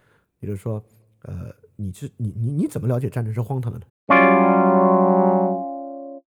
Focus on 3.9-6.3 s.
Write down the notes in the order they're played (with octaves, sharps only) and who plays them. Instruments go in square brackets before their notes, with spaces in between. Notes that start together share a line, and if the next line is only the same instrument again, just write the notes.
[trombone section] F#3 G3 [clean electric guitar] C#4 F4 D5